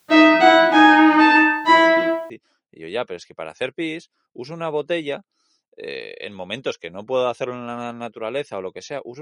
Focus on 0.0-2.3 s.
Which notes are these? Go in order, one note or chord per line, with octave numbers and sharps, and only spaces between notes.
D#4 E5
E4 F#5
D#4 G#5
A5
E4 B5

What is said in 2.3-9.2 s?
Y, y yo, ya, pero es que para hacer pis uso una botella, eh, en momentos que no puedo hacerlo en la naturaleza o lo que sea, uso